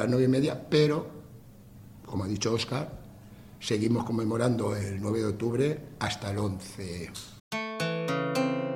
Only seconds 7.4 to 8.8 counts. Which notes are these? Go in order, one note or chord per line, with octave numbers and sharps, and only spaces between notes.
A3
E3
C#3
C4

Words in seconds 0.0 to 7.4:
las nueve y media, pero, como ha dicho Oscar, seguimos conmemorando el 9 de octubre hasta el 11